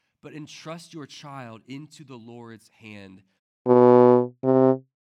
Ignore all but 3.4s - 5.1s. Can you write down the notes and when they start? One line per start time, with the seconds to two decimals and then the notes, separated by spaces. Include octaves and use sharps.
3.67 B2
4.44 C3